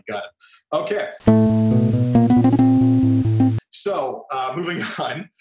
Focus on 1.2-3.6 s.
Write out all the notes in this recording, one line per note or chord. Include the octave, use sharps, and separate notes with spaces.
A2 A3
A2
B2
B2
A#2 A#3
B3
A#2
C4
C#4
A#2 C4
A#2
A2
A2
C4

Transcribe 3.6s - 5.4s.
So, uh, moving on.